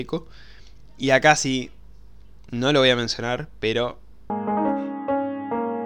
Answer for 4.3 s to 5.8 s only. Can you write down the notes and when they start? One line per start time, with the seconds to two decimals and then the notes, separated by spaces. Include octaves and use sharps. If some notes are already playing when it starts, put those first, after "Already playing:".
Already playing: G#3 A#3
4.47 G#3
4.57 D#4
4.65 C#4
5.08 C#4
5.51 A#3